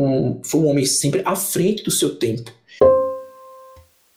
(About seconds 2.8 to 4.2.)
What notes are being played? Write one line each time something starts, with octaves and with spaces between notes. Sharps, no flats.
C5